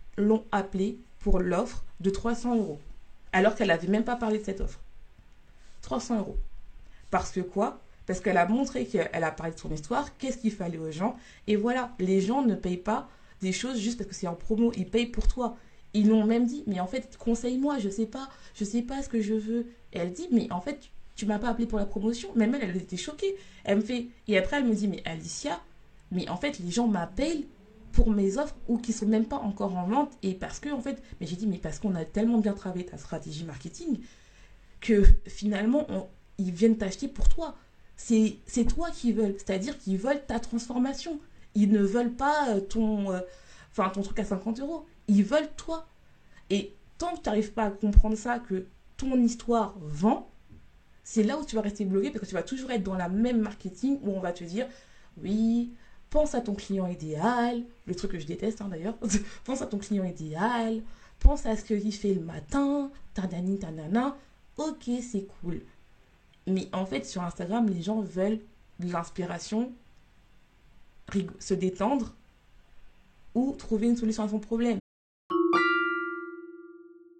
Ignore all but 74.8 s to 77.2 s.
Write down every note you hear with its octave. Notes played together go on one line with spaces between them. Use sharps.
E4 F4 C#6
D6 F6 B6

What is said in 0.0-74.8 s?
l'ont appelée pour l'offre de 300 euros, alors qu'elle n'avait même pas parlé de cette offre. 300 euros. Parce que quoi? Parce qu'elle a montré qu'elle a parlé de son histoire, qu'est-ce qu'il fallait aux gens, et voilà, les gens ne payent pas des choses juste parce que c'est en promo, ils payent pour toi. Ils l'ont même dit, mais en fait, conseille-moi, je sais pas, je sais pas ce que je veux. Et elle dit, mais en fait, tu m'as pas appelé pour la promotion. Même elle, elle était choquée. Elle me fait, et après, elle me dit, mais Alicia, mais en fait, les gens m'appellent pour mes offres ou qui sont même pas encore en vente. Et parce que, en fait, mais j'ai dit, mais parce qu'on a tellement bien travaillé ta stratégie marketing que finalement, ils viennent t'acheter pour toi. C'est toi qui veulent. C'est-à-dire qu'ils veulent ta transformation. Ils ne veulent pas euh, ton, euh, ton truc à 50 euros. Ils veulent toi. Et tant que tu n'arrives pas à comprendre ça, que ton histoire vend, c'est là où tu vas rester bloqué parce que tu vas toujours être dans la même marketing où on va te dire oui, pense à ton client idéal, le truc que je déteste hein, d'ailleurs, pense à ton client idéal, pense à ce qu'il fait le matin, tanani tanana, ok c'est cool. Mais en fait sur Instagram les gens veulent de l'inspiration, se détendre ou trouver une solution à son problème.